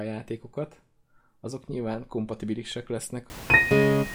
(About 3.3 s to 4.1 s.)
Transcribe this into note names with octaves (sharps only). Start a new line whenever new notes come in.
A#6 D#7
C#3 G#3